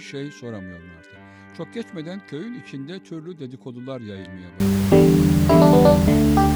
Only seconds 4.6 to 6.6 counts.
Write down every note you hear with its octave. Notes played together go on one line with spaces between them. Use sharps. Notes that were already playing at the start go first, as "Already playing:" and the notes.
Already playing: G2 G3
E2 D3 G3
E2 D3 G3 E4
D4
B3
D4
D2 D3 A3
G4